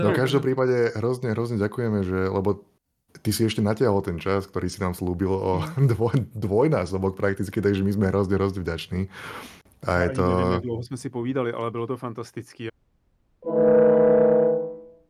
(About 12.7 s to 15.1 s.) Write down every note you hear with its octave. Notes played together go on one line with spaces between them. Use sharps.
D#3 E3 A3 B4